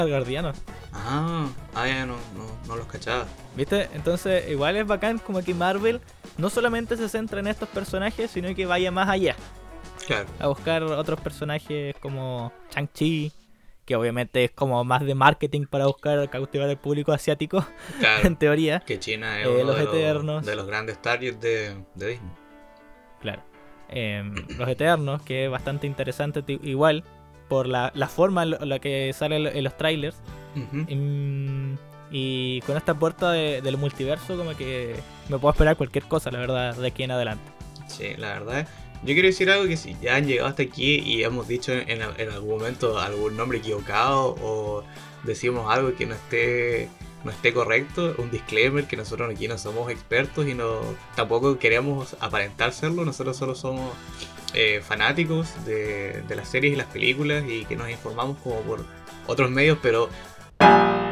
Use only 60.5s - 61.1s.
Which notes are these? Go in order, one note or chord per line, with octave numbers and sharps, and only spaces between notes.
A#1 A#2 G3 G#5